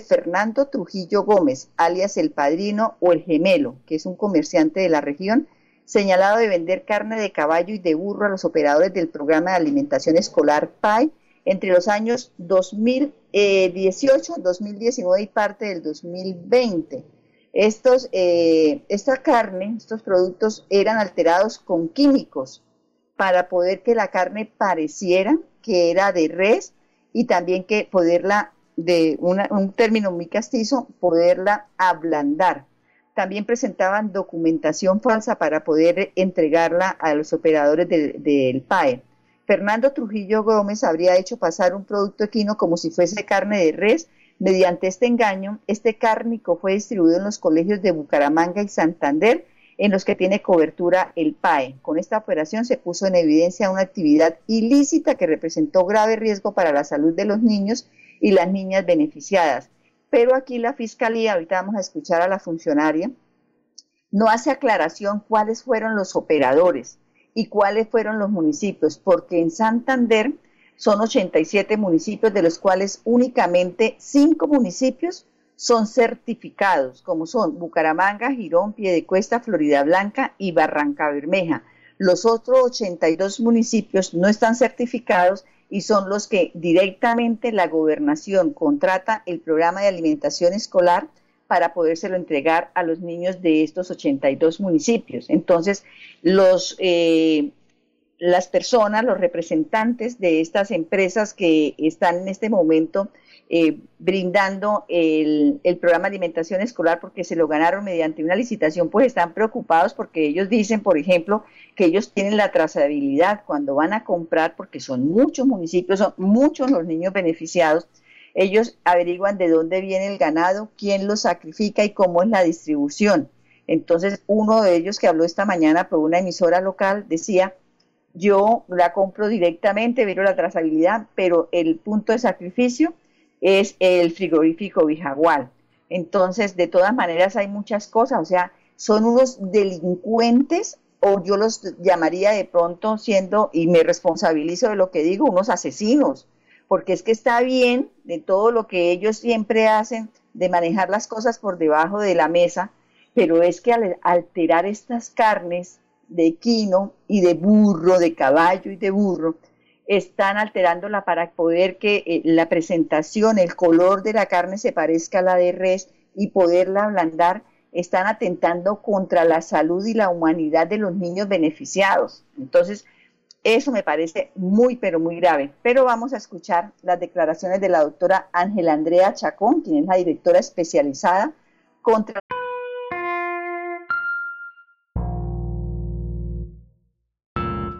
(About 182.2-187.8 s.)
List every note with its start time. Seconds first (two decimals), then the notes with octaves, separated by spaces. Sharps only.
182.31 B4
182.92 F4
183.90 F6
184.95 A#1 D#3
187.36 F1 C#2 A#2 E6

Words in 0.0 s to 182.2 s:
Fernando Trujillo Gómez, alias el padrino o el gemelo, que es un comerciante de la región, señalado de vender carne de caballo y de burro a los operadores del programa de alimentación escolar PAI entre los años 2018, 2019 y parte del 2020. Estos, eh, esta carne, estos productos eran alterados con químicos para poder que la carne pareciera que era de res y también que poderla, de un término muy castizo, poderla ablandar. También presentaban documentación falsa para poder entregarla a los operadores del PAE. Fernando Trujillo Gómez habría hecho pasar un producto equino como si fuese carne de res. Mediante este engaño, este cárnico fue distribuido en los colegios de Bucaramanga y Santander en los que tiene cobertura el PAE. Con esta operación se puso en evidencia una actividad ilícita que representó grave riesgo para la salud de los niños y las niñas beneficiadas. Pero aquí la Fiscalía, ahorita vamos a escuchar a la funcionaria, no hace aclaración cuáles fueron los operadores y cuáles fueron los municipios, porque en Santander son 87 municipios, de los cuales únicamente 5 municipios son certificados, como son Bucaramanga, Girón, Piedecuesta, Florida Blanca y Barranca Bermeja. Los otros 82 municipios no están certificados y son los que directamente la gobernación contrata el programa de alimentación escolar para podérselo entregar a los niños de estos 82 municipios. Entonces, los, eh, las personas, los representantes de estas empresas que están en este momento eh, brindando el, programa de alimentación escolar porque se lo ganaron mediante una licitación, pues están preocupados porque ellos dicen, por ejemplo, que ellos tienen la trazabilidad cuando van a comprar, porque son muchos municipios, son muchos los niños beneficiados, ellos averiguan de dónde viene el ganado, quién lo sacrifica y cómo es la distribución. Entonces, uno de ellos que habló esta mañana por una emisora local decía, yo la compro directamente, veo la trazabilidad, pero el punto de sacrificio es el frigorífico Bijagual. Entonces, de todas maneras, hay muchas cosas, o sea, son unos delincuentes o yo los llamaría de pronto siendo, y me responsabilizo de lo que digo, unos asesinos, porque es que está bien de todo lo que ellos siempre hacen, de manejar las cosas por debajo de la mesa, pero es que al alterar estas carnes de equino y de burro, de caballo y de burro, están alterándola para poder que eh, la presentación, el color de la carne se parezca a la de res y poderla ablandar, están atentando contra la salud y la humanidad de los niños beneficiados. Entonces, eso me parece muy, pero muy grave. Pero vamos a escuchar las declaraciones de la doctora Ángela Andrea Chacón, quien es la directora especializada contra